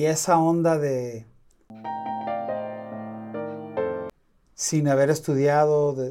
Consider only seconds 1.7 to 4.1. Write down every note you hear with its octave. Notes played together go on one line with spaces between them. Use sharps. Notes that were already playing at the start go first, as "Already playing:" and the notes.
Already playing: A2
G5 A#5
A2 G5 A#5
G5
D5 F5
A2 C5 D#5
A2
D#3 A#4 D5
F2 A4 C5